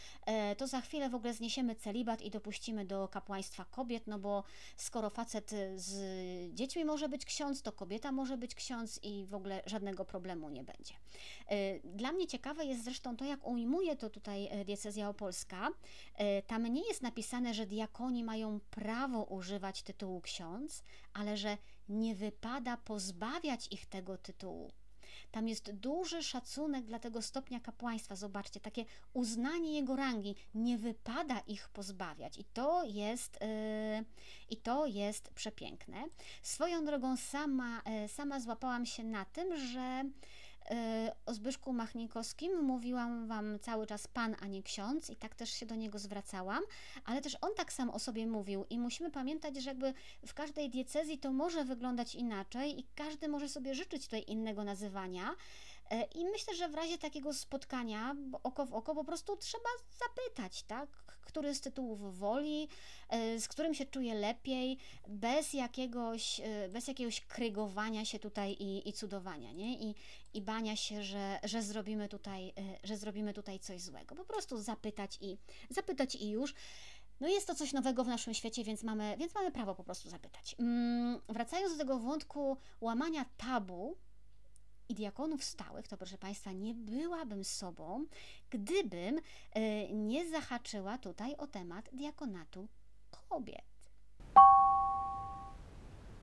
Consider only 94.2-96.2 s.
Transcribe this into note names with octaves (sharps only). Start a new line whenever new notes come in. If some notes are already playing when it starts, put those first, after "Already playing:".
G5 C#6